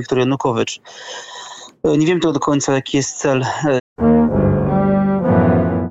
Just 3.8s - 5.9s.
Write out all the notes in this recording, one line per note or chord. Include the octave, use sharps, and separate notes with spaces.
D#2 A#3
G1 D2 G#2
G3
F#2 A2 E3 F3 B3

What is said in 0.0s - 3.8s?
Wiktor Janukowycz. E, nie wiem to do końca, jaki jest cel